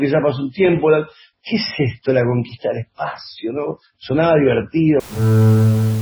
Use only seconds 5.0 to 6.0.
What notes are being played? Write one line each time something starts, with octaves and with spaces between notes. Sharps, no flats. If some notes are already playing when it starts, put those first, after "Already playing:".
A2